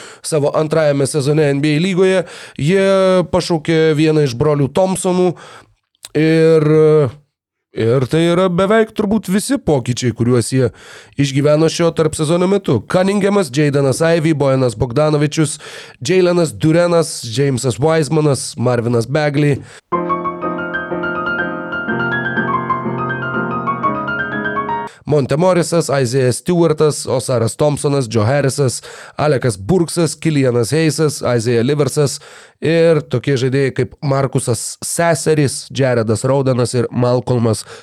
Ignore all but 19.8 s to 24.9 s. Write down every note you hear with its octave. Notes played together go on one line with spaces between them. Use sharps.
F3 C4 D#4 C6
C#6
C#6
F3 C4 D#4 D#6
F6
G6
F3 C4 D#4
F6
D#6
F6
F3 C4 D#4 G6
F6
C3 F3 A#3 G6
F6
G#6
G6
C3 F3 A#3 G6
C#6
C6
C6
C3 F3 A#3
D#6
G6
F6
C3 F3 A#3 F6
D#6
C#6
C#3 G#3 D#4 C#6
D#6
F6
G6
C#3 G#3 D#4 G#6
G6
C#6
A#5